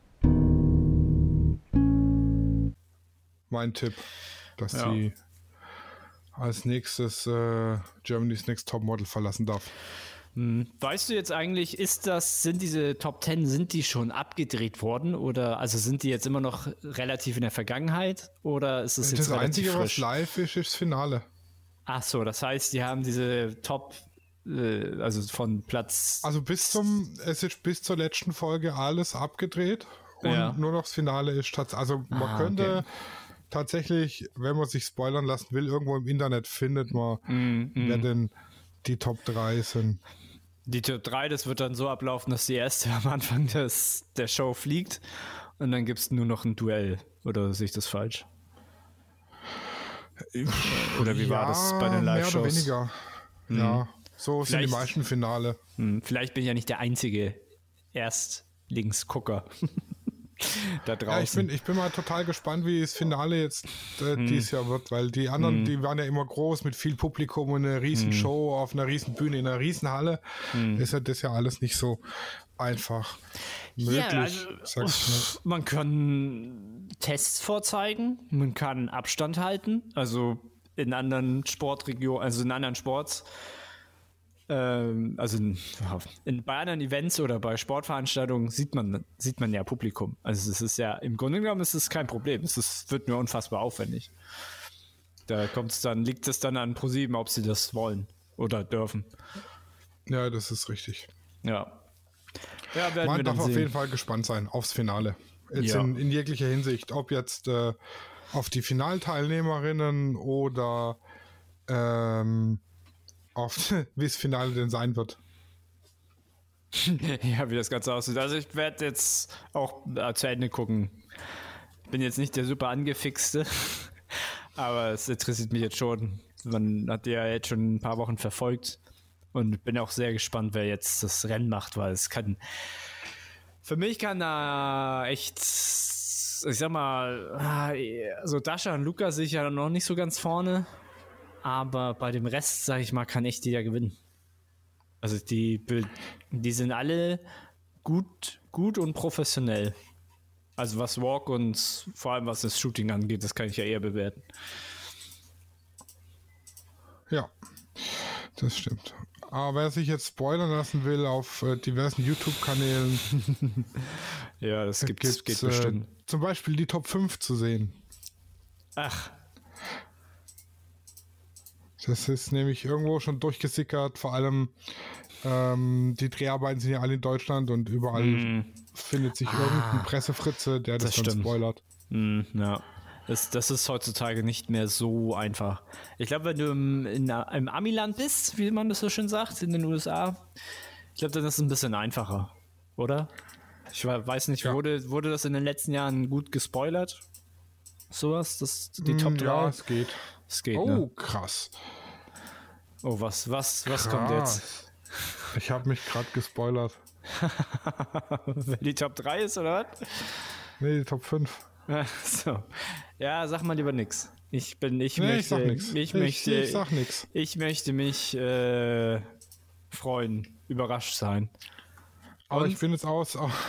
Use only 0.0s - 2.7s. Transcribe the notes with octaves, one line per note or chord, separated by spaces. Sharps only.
D1 D#2 D#3 B3
A1 C#4